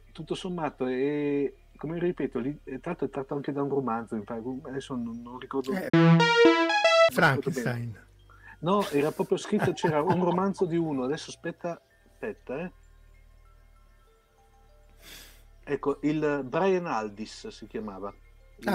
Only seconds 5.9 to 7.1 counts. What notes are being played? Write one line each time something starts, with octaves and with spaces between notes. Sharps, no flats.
E3
A#4
E4
G#5
E5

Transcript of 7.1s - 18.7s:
Frankenstein. No, era proprio scritto, c'era un romanzo di uno, adesso aspetta, aspetta, eh. Ecco, il Brian Aldis si chiamava. Ah,